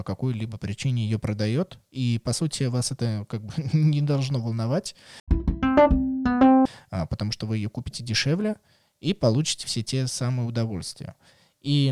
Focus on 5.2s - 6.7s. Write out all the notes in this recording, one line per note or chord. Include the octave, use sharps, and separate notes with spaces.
E4
E4
C4
D4
C4
B3
C4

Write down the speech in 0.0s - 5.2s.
какой-либо причине ее продает, и, по сути, вас это как бы не должно волновать,